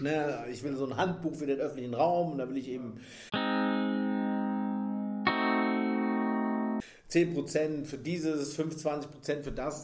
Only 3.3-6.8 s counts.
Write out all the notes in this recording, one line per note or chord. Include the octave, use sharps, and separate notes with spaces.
G#3 C4 D#4
A3 C4 D#4 F#4